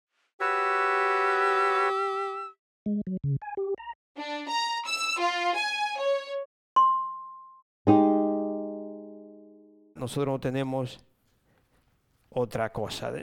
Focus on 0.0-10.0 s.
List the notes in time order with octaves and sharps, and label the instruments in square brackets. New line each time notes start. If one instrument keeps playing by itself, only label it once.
[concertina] F#4 B4 C#5 [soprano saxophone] G4 [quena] E6
[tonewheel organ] G#3
F#3
C#3
G#5
G4
A#5
[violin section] D4
A#5
E6
F4
G#5
C#5
[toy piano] C6
[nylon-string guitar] G#3 D#4 G4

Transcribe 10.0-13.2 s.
Nosotros no tenemos otra cosa.